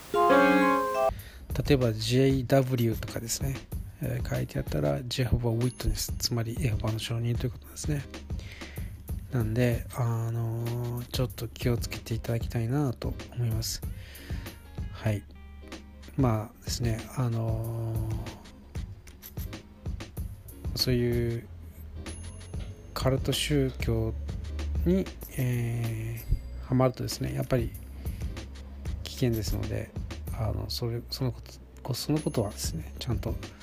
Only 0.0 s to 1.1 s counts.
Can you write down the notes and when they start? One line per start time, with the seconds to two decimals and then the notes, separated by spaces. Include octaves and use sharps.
0.14 F4 G#4 F5 C6
0.30 F#3 C#4 D4 C5 G#5
0.61 C6
0.95 E5 G5 D6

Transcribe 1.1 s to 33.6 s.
例えば JW とかですね、え、書いてあったら Jehovah Witness つまりエホバの証人ということですね。なんであのちょっと気をつけていただきたいなと思います。はいまあですねあのそういうカルト宗教に、えー、ハマるとですねやっぱり危険ですのであのそれそのことそのことはですねちゃんと